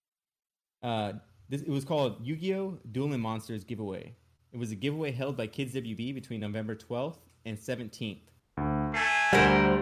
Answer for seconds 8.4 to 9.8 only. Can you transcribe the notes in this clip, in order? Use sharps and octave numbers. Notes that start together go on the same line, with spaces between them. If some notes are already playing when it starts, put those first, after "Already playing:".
D2
A3 G#5 C7
D2 G3 A#4 C5 F#5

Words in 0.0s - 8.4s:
Uh, this it was called Yu-Gi-Oh! Dueling Monsters giveaway. It was a giveaway held by Kids WB between November 12th and 17th,